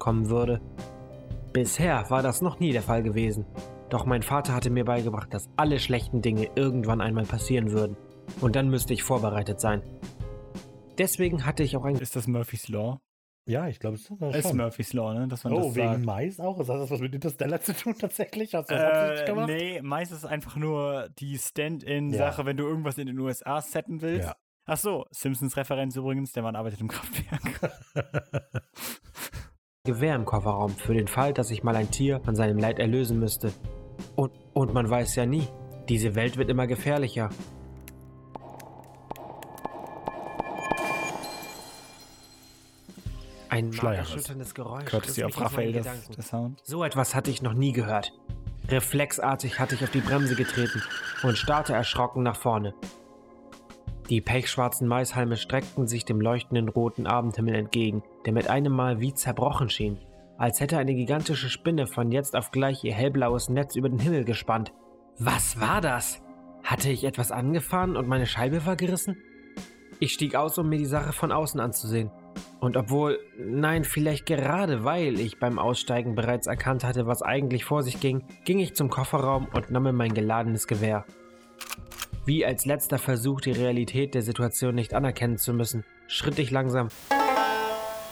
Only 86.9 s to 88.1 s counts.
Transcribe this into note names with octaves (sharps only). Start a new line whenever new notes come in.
C#4
A4
C4
A3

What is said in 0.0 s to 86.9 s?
kommen würde. Bisher war das noch nie der Fall gewesen. Doch mein Vater hatte mir beigebracht, dass alle schlechten Dinge irgendwann einmal passieren würden. Und dann müsste ich vorbereitet sein. Deswegen hatte ich auch ein Ist das Murphy's Law? ja, ich glaube, es ist Es ist. Murphy's Law, ne? Dass man Oh, das wegen sagt. Mais auch? Ist das was mit Interstellar zu tun tatsächlich? Hast du das Äh, gemacht? nee, Mais ist einfach nur die Stand-in-Sache, Ja. wenn du irgendwas in den USA setten willst. Ja. Ach so, Simpsons-Referenz übrigens, der Mann arbeitet im Kraftwerk. Gewehr im Kofferraum für den Fall, dass ich mal ein Tier von seinem Leid erlösen müsste. Und, und man weiß ja nie. Diese Welt wird immer gefährlicher. Ein markerschütterndes Geräusch. Riss mich auf Raphael, das, der Sound. So etwas hatte ich noch nie gehört. Reflexartig hatte ich auf die Bremse getreten und starrte erschrocken nach vorne. Die pechschwarzen Maishalme streckten sich dem leuchtenden roten Abendhimmel entgegen, der mit einem Mal wie zerbrochen schien, als hätte eine gigantische Spinne von jetzt auf gleich ihr hellblaues Netz über den Himmel gespannt. Was war das? Hatte ich etwas angefahren und meine Scheibe war gerissen? Ich stieg aus, um mir die Sache von außen anzusehen. Und obwohl, nein, vielleicht gerade weil ich beim Aussteigen bereits erkannt hatte, was eigentlich vor sich ging, ging ich zum Kofferraum und nahm mir mein geladenes Gewehr. Wie als letzter Versuch, die Realität der Situation nicht anerkennen zu müssen, schritt ich langsam